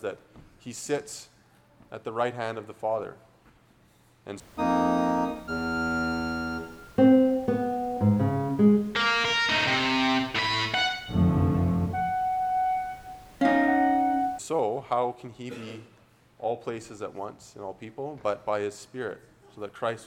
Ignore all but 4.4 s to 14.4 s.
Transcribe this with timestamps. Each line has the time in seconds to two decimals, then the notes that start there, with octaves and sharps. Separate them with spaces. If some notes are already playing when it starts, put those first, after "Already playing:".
4.58 F2 A#3 D#4 D#6
5.48 E2 F6
6.98 C4
7.48 B3
8.01 G#2
8.19 C#3
8.59 G#3
8.96 A#3
9.25 A#4
9.49 A3 D#4
9.67 C3
10.35 A2 B5
10.74 F#5
11.09 F1 A#1 F#2 D3 F3 A3
11.93 F#5
13.41 C#4 D#4 F5
13.68 F#5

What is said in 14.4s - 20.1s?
so, how can he be all places at once in all people? But by his Spirit, so that Christ